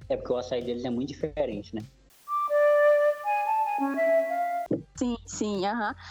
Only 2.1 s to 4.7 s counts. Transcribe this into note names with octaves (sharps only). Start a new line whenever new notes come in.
D6
D5
G#5
A5
G#5
C#4
E5
F5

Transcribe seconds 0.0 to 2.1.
É porque o açaí deles é muito diferente, né?